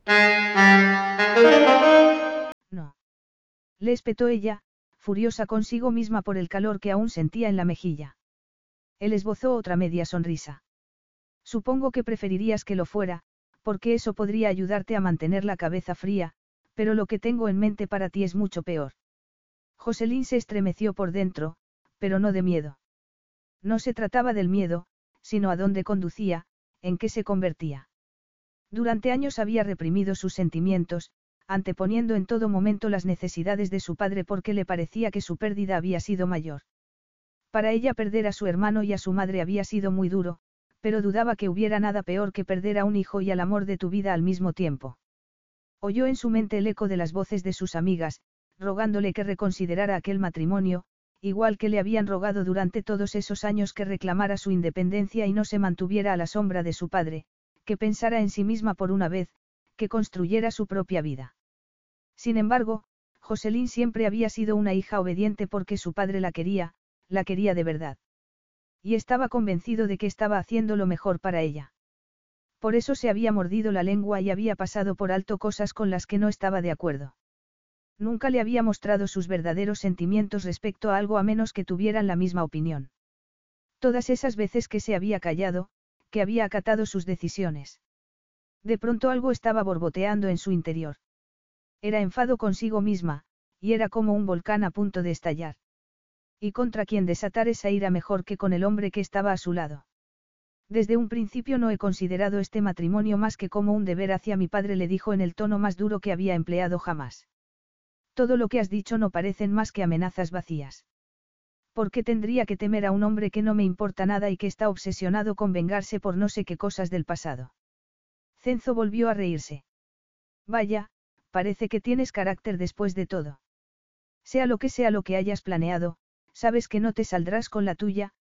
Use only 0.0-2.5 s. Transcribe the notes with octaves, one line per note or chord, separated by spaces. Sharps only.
G#3
G3
G#3
A#3
D#4
D4
C4
D#4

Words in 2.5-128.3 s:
no. Le espetó ella, furiosa consigo misma por el calor que aún sentía en la mejilla. Él esbozó otra media sonrisa. Supongo que preferirías que lo fuera, porque eso podría ayudarte a mantener la cabeza fría, pero lo que tengo en mente para ti es mucho peor. Joselín se estremeció por dentro, pero no de miedo. No se trataba del miedo, sino a dónde conducía, en qué se convertía. Durante años había reprimido sus sentimientos, anteponiendo en todo momento las necesidades de su padre porque le parecía que su pérdida había sido mayor. Para ella perder a su hermano y a su madre había sido muy duro, pero dudaba que hubiera nada peor que perder a un hijo y al amor de tu vida al mismo tiempo. Oyó en su mente el eco de las voces de sus amigas, rogándole que reconsiderara aquel matrimonio, igual que le habían rogado durante todos esos años que reclamara su independencia y no se mantuviera a la sombra de su padre, que pensara en sí misma por una vez, que construyera su propia vida. Sin embargo, Joselín siempre había sido una hija obediente porque su padre la quería, la quería de verdad. Y estaba convencido de que estaba haciendo lo mejor para ella. Por eso se había mordido la lengua y había pasado por alto cosas con las que no estaba de acuerdo. Nunca le había mostrado sus verdaderos sentimientos respecto a algo a menos que tuvieran la misma opinión. Todas esas veces que se había callado, que había acatado sus decisiones. De pronto algo estaba borboteando en su interior. Era enfado consigo misma, y era como un volcán a punto de estallar. Y contra quien desatar esa ira mejor que con el hombre que estaba a su lado. Desde un principio no he considerado este matrimonio más que como un deber hacia mi padre, le dijo en el tono más duro que había empleado jamás. Todo lo que has dicho no parecen más que amenazas vacías. ¿Por qué tendría que temer a un hombre que no me importa nada y que está obsesionado con vengarse por no sé qué cosas del pasado? Cenzo volvió a reírse. Vaya, parece que tienes carácter después de todo. Sea lo que sea lo que hayas planeado, sabes que no te saldrás con la tuya,